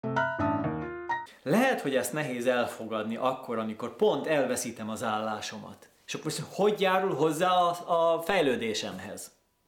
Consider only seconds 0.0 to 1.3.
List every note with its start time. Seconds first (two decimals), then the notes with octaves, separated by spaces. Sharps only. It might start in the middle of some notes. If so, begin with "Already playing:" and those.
0.03 C3 A3
0.16 E5 A#5 B5 F6 F#6
0.39 A1 G2 E5 A5 D#6
0.64 D#2
0.82 F4
1.09 A#5 A#6